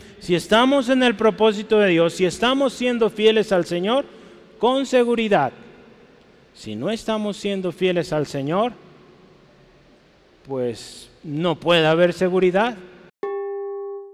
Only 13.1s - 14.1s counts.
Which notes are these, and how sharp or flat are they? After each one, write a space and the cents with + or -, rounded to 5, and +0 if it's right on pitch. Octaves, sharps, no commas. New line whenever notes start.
G4 +30